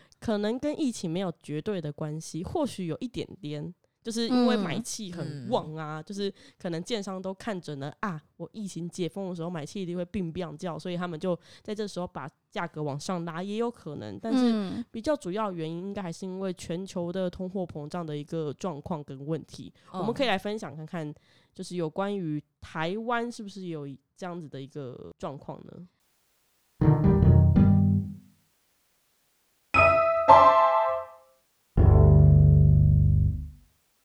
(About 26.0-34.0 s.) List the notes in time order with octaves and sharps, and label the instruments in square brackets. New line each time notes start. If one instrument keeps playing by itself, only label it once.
[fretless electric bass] A#2 D3 D#3
A1 D#2 D#3 G3
F2 B2 D#3 F#3
G2 D#3 G3 B3
[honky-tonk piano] E5 D#6 E6 D#7
C5 E5 G#5 A5 C6 D6
[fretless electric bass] G1 D2